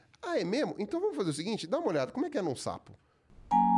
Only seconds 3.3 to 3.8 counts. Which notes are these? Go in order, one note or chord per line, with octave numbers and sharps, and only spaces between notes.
F#3 A#3 C#4 G#5 A#5